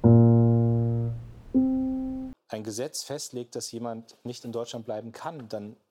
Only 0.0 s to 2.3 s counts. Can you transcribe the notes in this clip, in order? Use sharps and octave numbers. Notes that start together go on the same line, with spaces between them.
A#2
C4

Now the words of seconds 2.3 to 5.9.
ein Gesetz festlegt, dass jemand nicht in Deutschland bleiben kann, dann